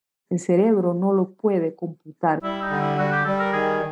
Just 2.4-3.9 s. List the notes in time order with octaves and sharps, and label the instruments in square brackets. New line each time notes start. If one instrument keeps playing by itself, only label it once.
[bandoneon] G3 [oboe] E4
[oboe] D#4
[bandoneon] D3
[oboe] E4
[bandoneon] G3 [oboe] F#4
[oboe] G4
[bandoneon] G3 [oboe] A4
[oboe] A#4
[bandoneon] D#3 [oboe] G#4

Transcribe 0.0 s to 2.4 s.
El cerebro no lo puede computar.